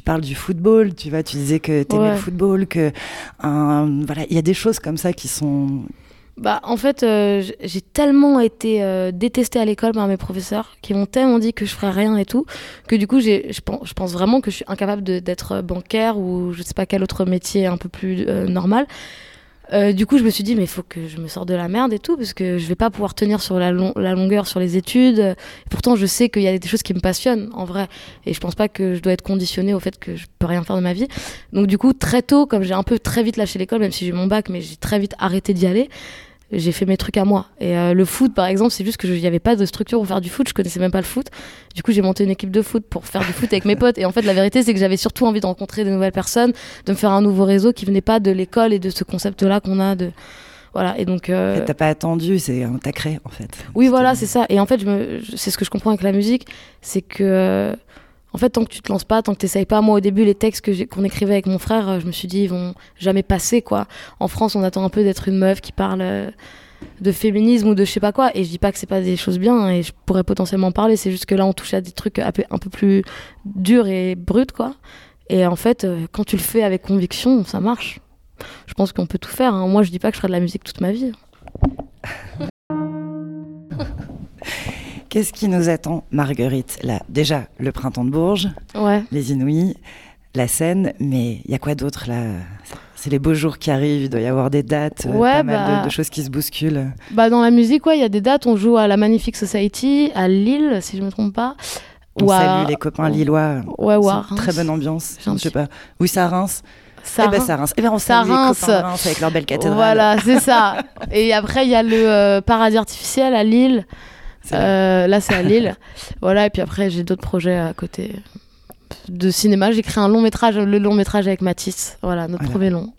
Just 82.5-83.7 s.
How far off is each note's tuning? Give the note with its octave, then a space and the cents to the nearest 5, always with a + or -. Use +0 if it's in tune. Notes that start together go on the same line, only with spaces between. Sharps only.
E3 -15 D#4 -20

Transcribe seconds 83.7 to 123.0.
Qu'est-ce qui nous attend, Marguerite? Là, déjà, le printemps de Bourges, Ouais. les Inouïs, la scène, mais il y a quoi d'autre là? C'est les beaux jours qui arrivent, il doit y avoir des dates, euh, Ouais, pas mal bah- de, de choses qui se bousculent. Bah, dans la musique, ouais, il y a des dates. On joue à la Magnifique Society, à Lille, si je me trompe pas. On Ou à- salue les copains lillois. Ouais, ou à très bonne ambiance. Je sais pas. Oui, ça à Reims. Ça eh ben, ça à Reims. Eh ben, on salue les Reims. copains de Reims avec leur belle cathédrale. Voilà, c'est ça. Et après, il y a le euh, Paradis Artificiel à Lille. Euh, là, c'est à Lille. voilà, et puis après, j'ai d'autres projets à côté de cinéma. J'ai créé un long métrage, le long métrage avec Mathis. Voilà, notre Voilà. premier long.